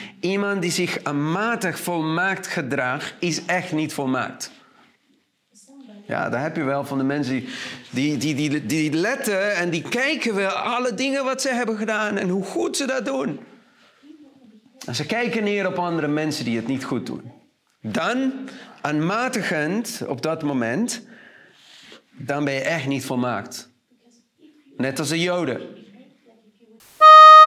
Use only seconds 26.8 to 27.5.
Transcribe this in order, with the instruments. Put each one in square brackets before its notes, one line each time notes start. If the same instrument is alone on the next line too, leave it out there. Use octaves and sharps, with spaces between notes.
[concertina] D#5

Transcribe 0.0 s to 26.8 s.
iemand die zich aanmatig volmaakt gedraagt, is echt niet volmaakt. Ja, daar heb je wel van de mensen die, die, die, die, letten en die kijken wel alle dingen wat ze hebben gedaan en hoe goed ze dat doen. En ze kijken neer op andere mensen die het niet goed doen. Dan, aanmatigend op dat moment, dan ben je echt niet volmaakt. Net als de Joden.